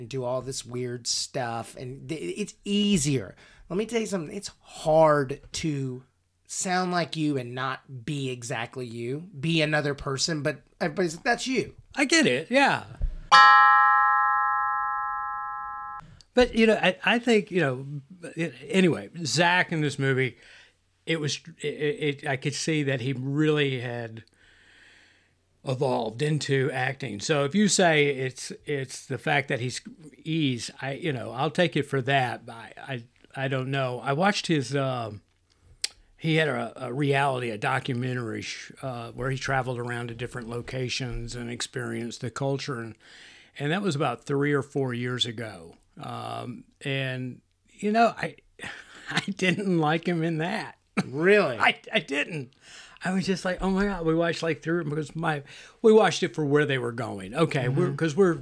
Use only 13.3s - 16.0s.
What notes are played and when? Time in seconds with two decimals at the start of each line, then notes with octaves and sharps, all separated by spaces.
13.32 G#5 C6 D6 E6 G#6 A#6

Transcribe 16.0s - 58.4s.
But you know, I, I think you know. it- Anyway, Zac in this movie, it was. It, it, I could see that he really had evolved into acting. So if you say it's it's the fact that he's ease, I you know I'll take it for that. But I I, I don't know. I watched his. Um, he had a, a reality, a documentary sh- uh, where he traveled around to different locations and experienced the culture, and and that was about three or four years ago. Um, and you know, I I didn't like him in that. Really? I, I didn't. I was just like, oh my god, we watched like through it because my we watched it for where they were going. Okay, we're because we're